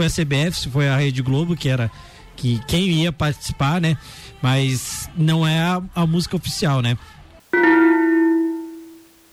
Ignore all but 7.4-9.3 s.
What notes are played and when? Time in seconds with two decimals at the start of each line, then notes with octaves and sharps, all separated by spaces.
7.53 F4
7.63 E4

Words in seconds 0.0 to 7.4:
foi a CBF, se foi a Rede Globo, que era que quem ia participar, né? Mas não é a, a música oficial, né?